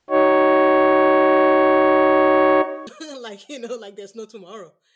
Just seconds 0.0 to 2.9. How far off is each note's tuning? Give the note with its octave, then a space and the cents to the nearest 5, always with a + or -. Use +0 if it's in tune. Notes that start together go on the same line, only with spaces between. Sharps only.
D#4 +0 F#4 +40 C#5 +0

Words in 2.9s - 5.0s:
like you know, like there's no tomorrow.